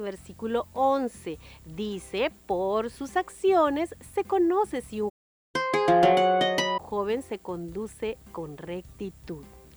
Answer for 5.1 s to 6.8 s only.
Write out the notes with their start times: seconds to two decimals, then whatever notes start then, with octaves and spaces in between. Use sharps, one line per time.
5.55 C5
5.74 G#4
5.88 F3
6.03 F#3
6.17 F#5
6.41 D#5
6.58 B5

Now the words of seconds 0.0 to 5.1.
versículo 11. Dice, por sus acciones se conoce si un